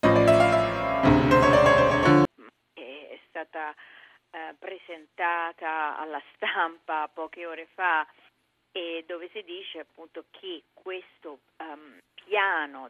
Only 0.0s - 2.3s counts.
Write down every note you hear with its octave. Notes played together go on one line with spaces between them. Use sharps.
A1 A2 F3 D#5
D5
E5
F5
E5
E1 D2 C3
C5
C#5
D5
C#5
C5
C#5
D3 F3 C#5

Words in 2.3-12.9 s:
che è stata eh, presentata alla stampa poche ore fa e dove si dice appunto che questo um, piano